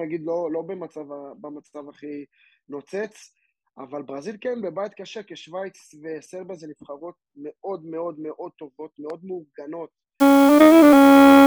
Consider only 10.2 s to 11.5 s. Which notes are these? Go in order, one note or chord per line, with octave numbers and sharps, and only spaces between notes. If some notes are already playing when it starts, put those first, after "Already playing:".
Already playing: C#4
D4
D#4
E4
D4
C#4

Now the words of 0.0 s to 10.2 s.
נגיד לא, לא במצב, במצב הכי נוצץ, אבל ברזיל כן בבית קשה, כי שווייץ וסרביה זה נבחרות מאוד מאוד מאוד טובות, מאוד מאורגנות,